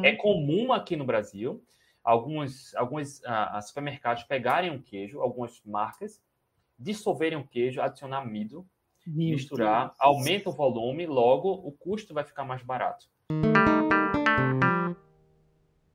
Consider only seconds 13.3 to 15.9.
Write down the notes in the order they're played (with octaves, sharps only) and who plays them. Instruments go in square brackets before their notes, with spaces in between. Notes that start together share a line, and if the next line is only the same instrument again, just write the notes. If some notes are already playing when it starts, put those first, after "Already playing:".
Already playing: [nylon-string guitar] D#3
A3
[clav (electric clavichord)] G3
[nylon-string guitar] D#4
[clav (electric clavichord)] G3 [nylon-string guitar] A#3
[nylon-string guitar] D4
[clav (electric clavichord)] A3
[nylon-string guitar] C3
[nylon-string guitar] F3 [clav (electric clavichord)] G3